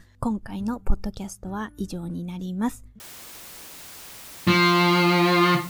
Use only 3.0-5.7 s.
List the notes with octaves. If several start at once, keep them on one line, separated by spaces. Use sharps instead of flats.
F3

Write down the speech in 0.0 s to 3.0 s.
今回のポッドキャストは以上になります。